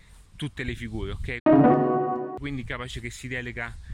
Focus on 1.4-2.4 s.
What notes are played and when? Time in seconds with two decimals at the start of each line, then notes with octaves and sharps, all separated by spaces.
1.46 D#4
1.52 C#3
1.58 D3
1.64 B3
1.70 F#4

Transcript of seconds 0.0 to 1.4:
tutte le figure, ok?